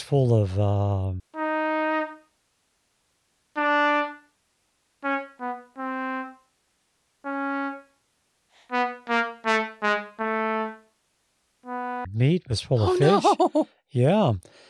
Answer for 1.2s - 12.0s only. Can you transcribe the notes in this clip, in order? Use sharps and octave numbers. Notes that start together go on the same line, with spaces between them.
D#4
D4
C#4
B3
C4
C#4
B3
A#3
A3
G#3
A3
B3